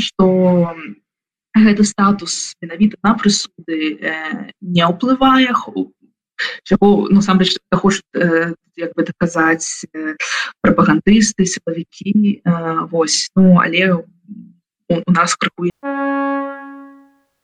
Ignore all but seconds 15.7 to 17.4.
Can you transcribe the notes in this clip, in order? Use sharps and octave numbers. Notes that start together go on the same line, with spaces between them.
C#4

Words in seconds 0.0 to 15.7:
что гэты статус менавіта на прысуды э, не ўплывае чаго насамрэч ну, хочуць э, як бы даказаць э, прапагандысты сілавікі э, Вось ну але у, у нас крыху